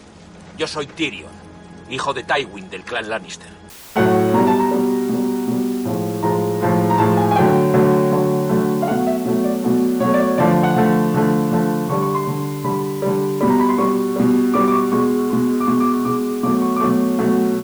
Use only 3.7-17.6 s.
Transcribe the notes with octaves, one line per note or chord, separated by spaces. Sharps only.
A2 F#3 A3 F#5
B2 G3 A#5
A5
A#5
B2 G3
B2 G3
B2 G3
A2 F3 G#3
A2 F3 G#3 A#5
A2 F3 G#3
A#5
A2 F3 G#3 A5
G#5
G#5
D3 F#3 A3 G5
D3 F#3 A3
D3 F#3 A3
D3 F#3 A3
F5
B2 F#3 A3 F#5
E5
B2 F#3 A3
D5
B2 F#3 A3
B2 F#3 A3 C#5
D5
C#5
D3 F3 A3 D5
F#5
D3 F3 A3
D3 F3 A3
D3 F3 A3
D3 G3 C#6
C#6
C6
D3 G3
D3 G3 B5
D3 G3
B2 G3 B5
A#5
B5
C6
B2 G3 C#6
B2 G3
B2 G3 D6
D6
C#6
B2 G#3 C#6
B2 G#3
D6
B2 G#3 C#6
D6
C#6
B2 G#3 D6
B2 F#3 A3 D6
C#6
D6
B2 F#3 A3 C#6
B2 F#3 A3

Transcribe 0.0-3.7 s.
Yo soy Tyrion, hijo de Tywin del clan Lannister.